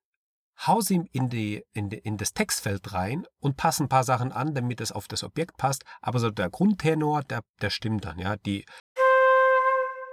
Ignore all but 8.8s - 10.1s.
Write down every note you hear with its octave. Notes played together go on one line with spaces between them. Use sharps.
C5